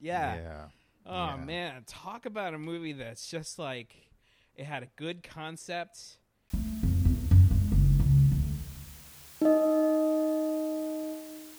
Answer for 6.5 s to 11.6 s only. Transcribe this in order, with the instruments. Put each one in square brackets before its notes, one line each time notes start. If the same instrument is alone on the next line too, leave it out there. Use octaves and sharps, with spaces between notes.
[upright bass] A3
F2
E2
F#2
G#3
F#1
C#2
D2
[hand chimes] D#4 D#5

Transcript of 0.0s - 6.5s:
Yeah. Yeah. Oh Yeah. man, talk about a movie that's just like it had a good concept.